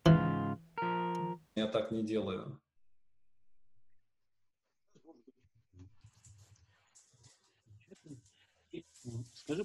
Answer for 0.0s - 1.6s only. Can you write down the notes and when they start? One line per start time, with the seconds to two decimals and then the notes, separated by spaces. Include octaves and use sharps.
0.06 G#2 C#3 E3 F4
0.78 F3 A#4